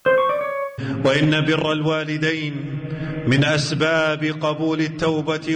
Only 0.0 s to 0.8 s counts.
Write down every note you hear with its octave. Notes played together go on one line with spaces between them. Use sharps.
C5
C#6
D5
C#5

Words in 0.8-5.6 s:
وإن بر الوالدين من أسباب قبول التوبة